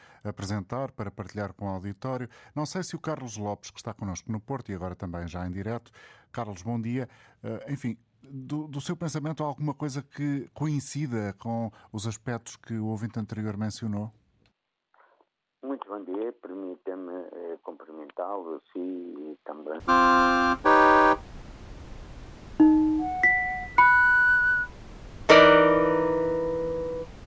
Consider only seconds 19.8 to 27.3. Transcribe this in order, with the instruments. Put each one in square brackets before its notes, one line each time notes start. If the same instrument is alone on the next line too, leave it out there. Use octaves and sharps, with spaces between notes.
[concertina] C4 F4 C5 D6 F6
D#4 G4 B4 C#5 G5
[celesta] D#4
[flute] F#5
[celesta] B6
[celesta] B5 C#7 [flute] F#6
[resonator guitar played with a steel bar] E3 D#4 A#4 B4 D5